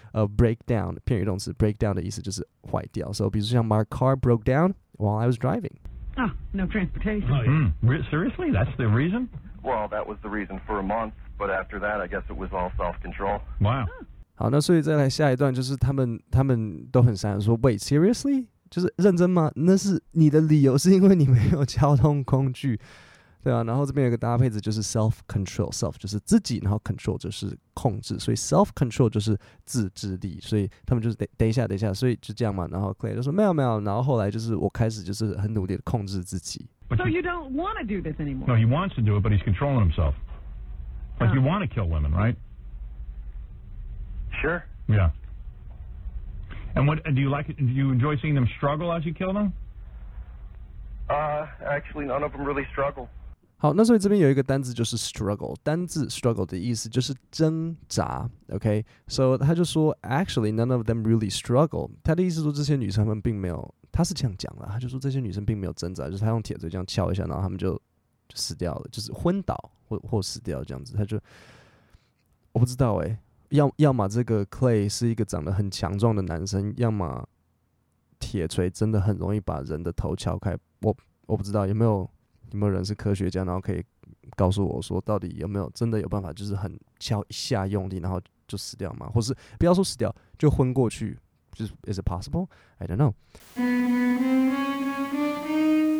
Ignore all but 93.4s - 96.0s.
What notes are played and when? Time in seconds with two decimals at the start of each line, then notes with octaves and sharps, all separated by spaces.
93.57 B3
93.88 B3
94.20 C4
94.51 C#4
94.83 C#4
95.15 D4
95.46 D#4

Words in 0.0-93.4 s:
呃，break down 片语动词 break down 的意思就是坏掉。所以比如说像 My car broke down while I was driving. Ah, no transportation. Oh, yeah. mm, seriously, that's the reason? Well, that was the reason for a month, but after that, I guess it was all self-control. Wow. 好，那所以再来下一段，就是他们他们都很善说，Wait, seriously? 就是认真吗？那是你的理由，是因为你没有交通工具，对啊。然后这边有个搭配词，就是 self control，self 就是自己，然后 control 就是控制，所以 self control 就是自制力。所以他们就是等等一下，等一下，所以就这样嘛。然后 Clay 就说没有没有，然后后来就是我开始就是很努力的控制自己。So you don't want to do this anymore? No, he wants to do it, but he's controlling himself. Like you want to kill women, right? Sure. Yeah. And what do you like? Do you enjoy seeing them struggle as you kill them? Uh, actually, none of them really struggle. 好，那所以这边有一个单字就是 struggle，单字 struggle 的意思就是挣扎。OK，so、他就说 actually none of them really struggle。他的意思说这些女生们并没有，他是这样讲的，他就说这些女生并没有挣扎，就是他用铁锤这样敲一下，然后他们就就死掉了，就是昏倒或或死掉这样子。他就我不知道诶、要要么这个 Clay 是一个长得很强壮的男生，要么 铁锤真的很容易把人的头敲开。我我不知道有没有有没有人是科学家，然后可以告诉我说，到底有没有真的有办法，就是很敲一下用力，然后就死掉吗？或是不要说死掉，就昏过去，就是 Is it possible? I don't know。